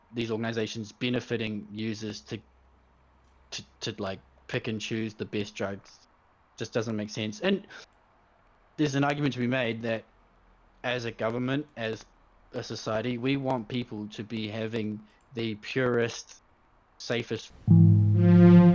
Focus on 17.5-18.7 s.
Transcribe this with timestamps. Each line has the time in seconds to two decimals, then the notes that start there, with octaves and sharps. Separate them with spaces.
17.68 G#2 E3
18.12 F3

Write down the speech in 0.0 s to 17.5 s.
these organizations benefiting users to to to like pick and choose the best drugs just doesn't make sense. And there's an argument to be made that as a government, as a society, we want people to be having the purest, safest